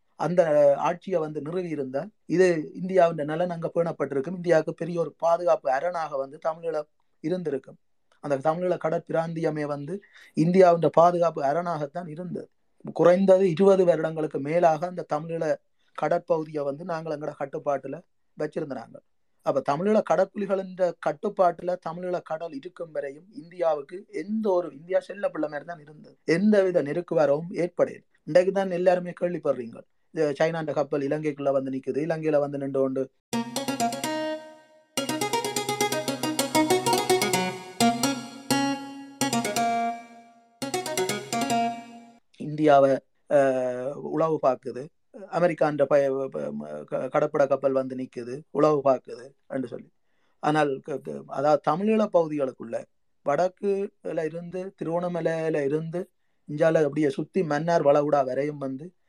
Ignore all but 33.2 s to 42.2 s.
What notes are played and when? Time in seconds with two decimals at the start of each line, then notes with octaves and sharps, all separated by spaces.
33.33 A#3
33.56 C#4
33.68 C#4
33.80 A#3
33.92 C#4
34.04 D#4
34.97 C#4
35.09 D#4
35.21 G#4
35.33 A#4
35.44 G#4
35.56 G#4
35.69 G#4
35.81 G#4
35.92 D#4
36.08 C#4
36.23 D#4
36.39 C#4
36.55 D#4
36.70 F#4
36.86 A#4
36.93 F#4
36.98 G#4
37.10 F#4
37.22 G#3
37.33 F#3
37.80 A#3
38.03 C#4
38.50 C#4
39.21 C#4
39.33 A#3
39.45 G#3
39.56 A#3
40.62 C#4
40.74 F#4
40.86 D#4
40.97 F#3
41.09 G#3
41.33 A#3
41.41 C#4
41.50 A#3